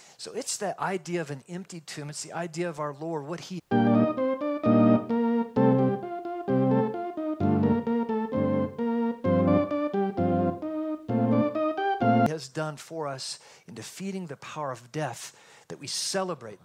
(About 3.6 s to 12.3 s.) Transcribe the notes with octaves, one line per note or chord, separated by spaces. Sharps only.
A#2 G3 A#3 D4 G4 G5
D5
D#4 D#5
C4 C5
D4 D5
A#2 G3 A#3 D4 D#4 D#5
A#3 A#4
C3 G3 A3 C4 A4
G3 G4
F4
F4
C3 G3 C4 G4
A3 A4
F4
D#4
G2 D3 A3 F4
A#3 A#4
A#3 A#4
A3 A4
G2 D3 A3 C4 C5
A#3 A#4
G2 F3 C4 C5
D4 D5
D4 D5
G3 G4
G2 F3 C4 F4
D#4
A#2 A3 C4 F4
D4 D5
D#4 D#5
G4 G5
A#2 A3 C4 F4 F5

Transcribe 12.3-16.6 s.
has done for us in defeating the power of death that we celebrate